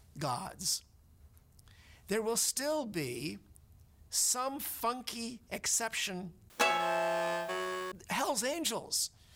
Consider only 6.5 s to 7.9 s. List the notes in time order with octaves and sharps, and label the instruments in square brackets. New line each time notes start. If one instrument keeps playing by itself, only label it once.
[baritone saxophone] B2 [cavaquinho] C#5 E5 G#5 C#6
[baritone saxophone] F3
F3
F#3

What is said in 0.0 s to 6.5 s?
gods. There will still be some funky exception,